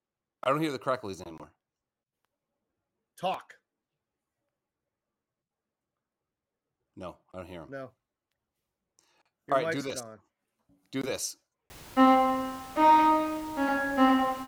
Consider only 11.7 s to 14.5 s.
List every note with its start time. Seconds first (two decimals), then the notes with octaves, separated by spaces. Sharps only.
11.97 C4
12.77 D#4
13.57 C#4
13.98 C4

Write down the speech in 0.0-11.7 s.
I don't hear the cracklies anymore. Talk. No, I don't hear him. No. All right, do this. gone. Do this.